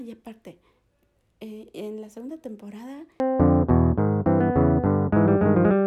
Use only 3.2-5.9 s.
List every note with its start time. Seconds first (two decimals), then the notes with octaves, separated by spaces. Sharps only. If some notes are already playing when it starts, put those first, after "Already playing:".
Already playing: C4
3.40 F2 D3
3.68 E2 B2
3.98 G#2 D#3
4.26 G2 E3 C4
4.40 B3
4.55 E2 C#3 E3
4.84 G2 D3
5.12 G#2 E3 G#3
5.28 G3
5.41 G2 D#3 G#3
5.56 F3
5.65 G#3
5.71 G3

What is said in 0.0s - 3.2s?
y aparte, eh, en la segunda temporada